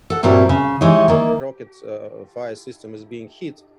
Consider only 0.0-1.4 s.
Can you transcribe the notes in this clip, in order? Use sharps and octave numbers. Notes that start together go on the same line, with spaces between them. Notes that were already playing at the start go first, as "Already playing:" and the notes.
A4 F#5
G2 A#2 F#3 G3 C4 E4
C#3
E3 G#3 D#4 G4 C#5
D#3 E3 A#3